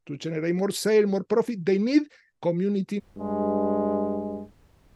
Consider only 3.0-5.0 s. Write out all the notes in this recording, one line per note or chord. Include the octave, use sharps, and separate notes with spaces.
G2 G#3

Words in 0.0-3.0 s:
to generate more sale, more profit, they need community